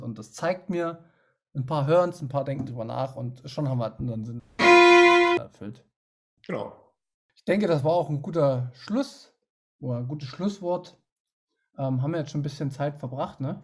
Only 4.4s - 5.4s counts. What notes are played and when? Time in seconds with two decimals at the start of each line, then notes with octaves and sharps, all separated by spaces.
4.59 F4 B4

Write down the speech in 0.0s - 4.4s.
Und das zeigt mir, ein paar hören es, ein paar denken drüber nach und schon haben wir unseren Sinn